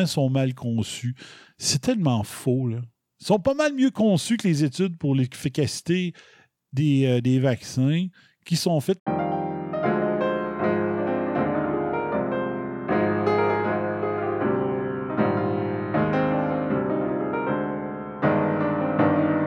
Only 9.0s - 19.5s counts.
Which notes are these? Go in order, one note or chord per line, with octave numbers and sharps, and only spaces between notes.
F2 D#3 G3 G5
F5
G5
D#5
D2 D3 F3 G#3 F5
D#5
C5
G#1 G#2 F3 G#3
D4
C4
D4
D#2 D3 G#3 C4
D4
D#4
F4
G#4
A#4
C2 C3 F3 G#3 D5
C5
G#1 G#2 F3 G#3
G#4
A#4
G#4
G#1 G#2 F3 G#3
G#4
F4
G4
D2 C3 G3 G4
D#4
A#1 G#2 D#3 G3 F4
F4
D#2 D#3 G#3 D#4
C4
D4
C4
D2 C3 G3 D4
D#4
F4
D#4
G#4
A#4
D2 D3 G#3 C5
G1 G2 D#3 G#3 D4
D4
C4
G1 G2 D#3 D4
D4
D#4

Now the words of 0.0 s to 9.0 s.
sont mal conçues. C'est tellement faux, là. Ils sont pas mal mieux conçus que les études pour l'efficacité des, euh, vaccins qui sont faites